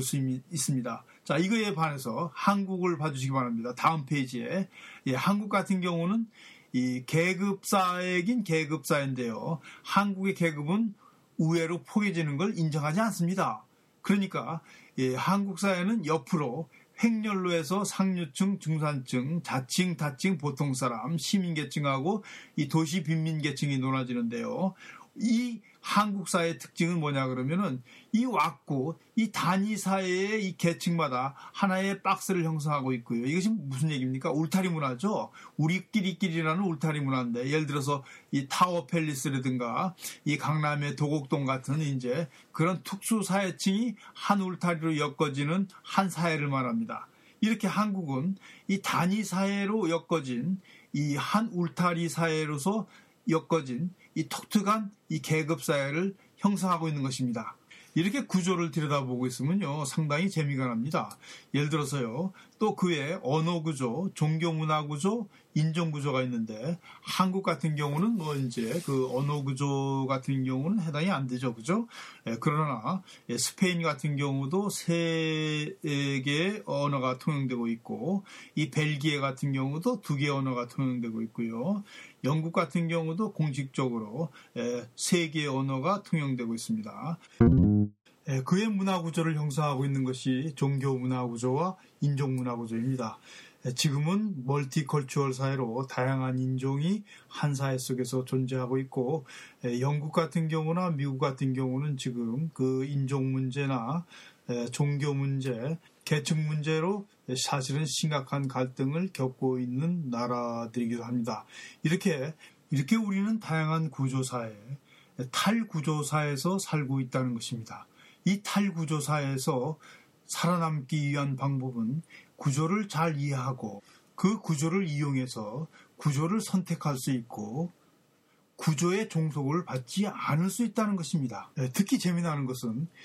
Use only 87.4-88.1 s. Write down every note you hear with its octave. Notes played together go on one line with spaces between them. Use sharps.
A#2
E2
C3
F2
G#2